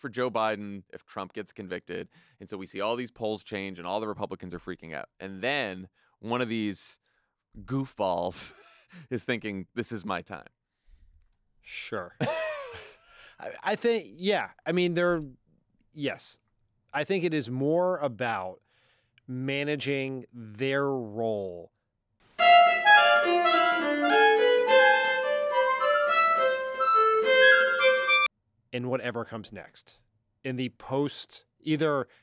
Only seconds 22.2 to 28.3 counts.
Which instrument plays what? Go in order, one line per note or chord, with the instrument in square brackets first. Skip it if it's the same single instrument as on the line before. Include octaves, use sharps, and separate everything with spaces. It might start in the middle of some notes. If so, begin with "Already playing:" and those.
[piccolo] E5 [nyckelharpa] F5
[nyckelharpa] E5
[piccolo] G#5
[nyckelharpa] D5 [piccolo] F5
[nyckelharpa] F4
[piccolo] E5
[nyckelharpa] E4 [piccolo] F5
[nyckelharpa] D4
[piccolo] F5
[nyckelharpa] A4 [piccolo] G#5
[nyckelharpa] B4
[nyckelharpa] C5 [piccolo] A5
[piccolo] G#5
A5
[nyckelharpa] D5
[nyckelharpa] C5 [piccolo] B5
[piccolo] C6
[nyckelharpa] D5 [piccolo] E6
[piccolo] F6
[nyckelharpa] E5 [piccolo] E6
[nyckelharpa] C5
[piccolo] E6
[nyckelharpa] A4
C5
[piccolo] G#6
F6
F6
[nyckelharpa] C5 [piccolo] D6
[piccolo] D6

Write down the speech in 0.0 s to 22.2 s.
for Joe Biden if Trump gets convicted. And so we see all these polls change, and all the Republicans are freaking out. And then one of these goofballs is thinking, "This is my time." Sure. I, I think, yeah. I mean, there, yes. I think it is more about managing their role